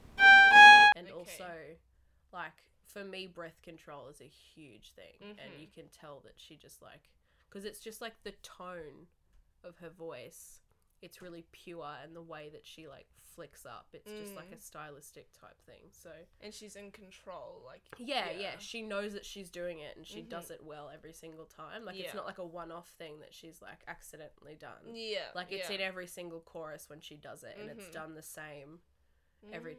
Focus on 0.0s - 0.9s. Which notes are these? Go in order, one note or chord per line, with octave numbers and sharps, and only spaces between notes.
G5
G#5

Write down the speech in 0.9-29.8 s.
And okay. also like for me breath control is a huge thing and you mm-hmm. can tell that she just like cuz it's just like the tone of her voice it's really pure and the way that she like flicks up it's just like a mm. stylistic type thing so and she's in control, like yeah, yeah, She knows that she's doing it and she mm-hmm. does it well every single time. Like Yeah. it's not like a one-off thing that she's like accidentally done. yeah, Like it's yeah. in every single chorus when she does it and it's mm-hmm. done the same every mm.